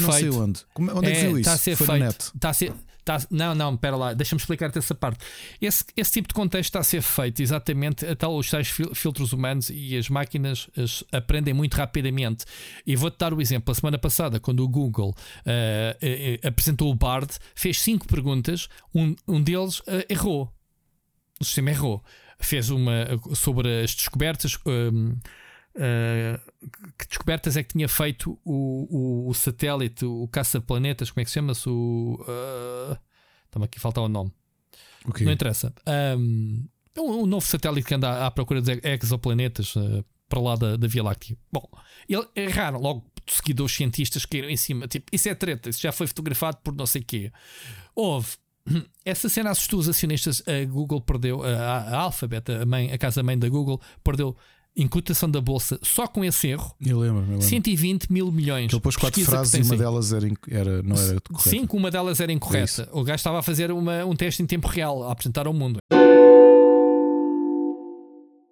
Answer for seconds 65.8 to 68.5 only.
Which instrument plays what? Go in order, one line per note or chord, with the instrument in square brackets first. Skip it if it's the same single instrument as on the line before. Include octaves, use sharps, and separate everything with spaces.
[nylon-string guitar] B3 D4 F4 F#4 B4 C5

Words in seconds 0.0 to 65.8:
feito. Onde. onde é, é que viu isso? Está a ser Foi feito. Está a ser, Não, não, espera lá, deixa-me explicar-te essa parte. Esse, esse tipo de contexto está a ser feito exatamente até os tais filtros humanos e as máquinas as, aprendem muito rapidamente. E vou-te dar o exemplo. A semana passada, quando o Google uh, apresentou o Bard, fez cinco perguntas, um, um deles uh, errou. O sistema errou. Fez uma sobre as descobertas. Um, que descobertas é que tinha feito o, o, o satélite, o caça-planetas, como é que se chama-se? O. Uh, Está-me aqui a faltar o nome. Okay. Não interessa. Um, um, novo satélite que anda à procura de exoplanetas uh, para lá da, da Via Láctea. Bom, ele erraram logo seguidores cientistas que caíram em cima. Tipo, isso é treta, isso já foi fotografado por não sei quê. Houve. Essa cena assustou os acionistas. A Google perdeu, a, a Alphabet, a, mãe, a casa-mãe da Google, perdeu em cotação da bolsa só com esse erro. Eu lembro, eu lembro. 120 mil milhões. Ele pôs quatro frases e uma delas era, era, não era correta. Cinco, uma delas era incorreta. O gajo estava a fazer uma, um teste em tempo real, a apresentar ao mundo.